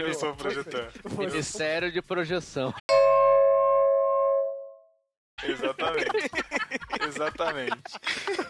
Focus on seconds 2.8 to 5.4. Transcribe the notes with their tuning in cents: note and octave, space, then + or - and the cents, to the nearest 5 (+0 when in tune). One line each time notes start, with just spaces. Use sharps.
C#5 -15 E5 -20 C6 +35